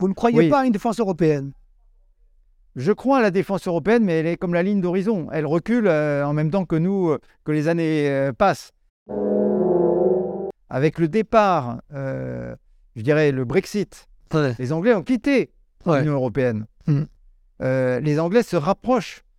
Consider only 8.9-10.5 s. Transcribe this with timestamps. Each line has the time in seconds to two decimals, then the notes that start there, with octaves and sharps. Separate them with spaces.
9.09 D2 B2 G#3
9.57 F3
10.01 G3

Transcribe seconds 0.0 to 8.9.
vous ne croyez Oui. pas à une défense européenne? Je crois à la défense européenne, mais elle est comme la ligne d'horizon. Elle recule euh, en même temps que nous, euh, que les années euh, passent.